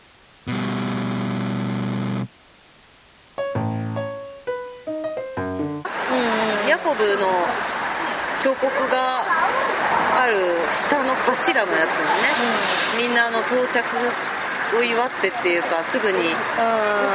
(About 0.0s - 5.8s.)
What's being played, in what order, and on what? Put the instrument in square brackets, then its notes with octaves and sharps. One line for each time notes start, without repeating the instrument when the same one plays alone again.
[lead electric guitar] B2 G3
[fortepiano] C#5
A1
C#5
B4
D#4
D#5
C5
F#2
D3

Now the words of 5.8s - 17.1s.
うん。ヤコブの彫刻がある下の柱のやつにね、みんなあの到着を祝ってっていうかすぐに